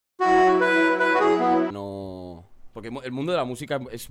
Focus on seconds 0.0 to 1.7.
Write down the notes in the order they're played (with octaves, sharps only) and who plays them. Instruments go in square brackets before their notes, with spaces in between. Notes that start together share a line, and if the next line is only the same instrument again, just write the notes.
[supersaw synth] F#3 E4 [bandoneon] F#4
[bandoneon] B4
B4
F#4
G#4
B3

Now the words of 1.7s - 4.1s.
no. Porque el mundo de la música es